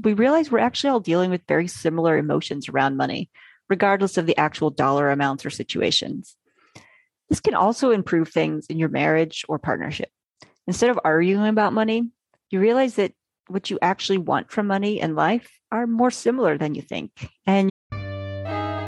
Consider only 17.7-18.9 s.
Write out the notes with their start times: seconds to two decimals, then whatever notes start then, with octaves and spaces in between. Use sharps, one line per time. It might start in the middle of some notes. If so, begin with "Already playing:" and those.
17.92 G2 D5
18.45 D#4 G#4 E5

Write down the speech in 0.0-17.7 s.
we realize we're actually all dealing with very similar emotions around money, regardless of the actual dollar amounts or situations. This can also improve things in your marriage or partnership. Instead of arguing about money, you realize that what you actually want from money and life are more similar than you think, and